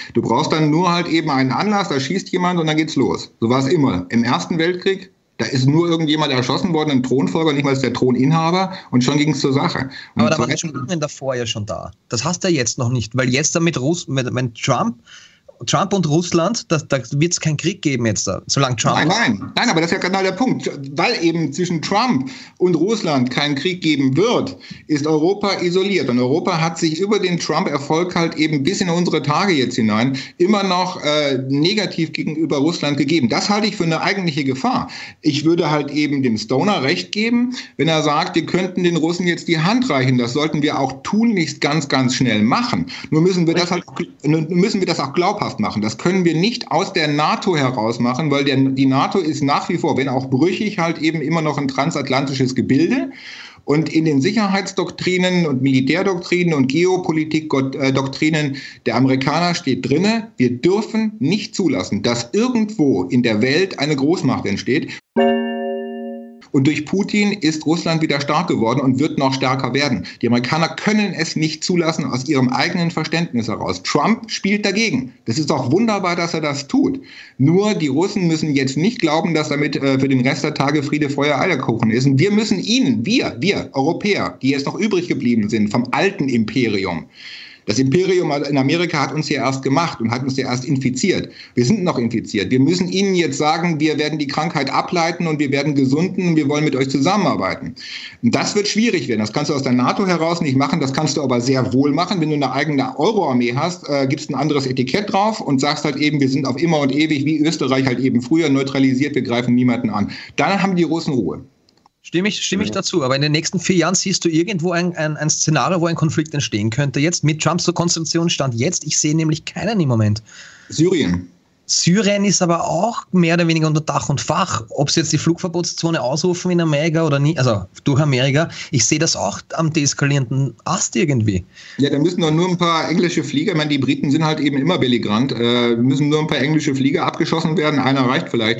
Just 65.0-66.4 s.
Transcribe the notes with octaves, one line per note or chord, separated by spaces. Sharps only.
A#3 G4 C#5 F5 A6 F7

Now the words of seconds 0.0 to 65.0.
Du brauchst dann nur halt eben einen Anlass, da schießt jemand und dann geht's los. So war es immer. Im Ersten Weltkrieg, da ist nur irgendjemand erschossen worden, ein Thronfolger, nicht mal der Throninhaber, und schon ging es zur Sache. Und Aber da war der Chamberlain davor ja schon da. Das hast du jetzt noch nicht, weil jetzt damit Russ, wenn Trump Trump und Russland, da, da wird es keinen Krieg geben jetzt, da, solange Trump. Nein, nein, nein, aber das ist ja genau der Punkt. Weil eben zwischen Trump und Russland keinen Krieg geben wird, ist Europa isoliert. Und Europa hat sich über den Trump-Erfolg halt eben bis in unsere Tage jetzt hinein immer noch äh, negativ gegenüber Russland gegeben. Das halte ich für eine eigentliche Gefahr. Ich würde halt eben dem Stoner recht geben, wenn er sagt, wir könnten den Russen jetzt die Hand reichen. Das sollten wir auch tunlichst ganz, ganz schnell machen. Nur müssen wir das halt, müssen wir das auch glaubhaft glaubhaft machen. Das können wir nicht aus der NATO heraus machen, weil der, die NATO ist nach wie vor, wenn auch brüchig, halt eben immer noch ein transatlantisches Gebilde. Und in den Sicherheitsdoktrinen und Militärdoktrinen und Geopolitikdoktrinen der Amerikaner steht drinne, wir dürfen nicht zulassen, dass irgendwo in der Welt eine Großmacht entsteht.